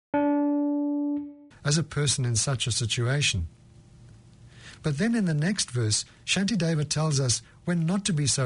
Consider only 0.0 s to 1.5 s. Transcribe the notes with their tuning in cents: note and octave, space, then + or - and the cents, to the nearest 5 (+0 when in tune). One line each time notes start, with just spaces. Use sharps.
D4 -25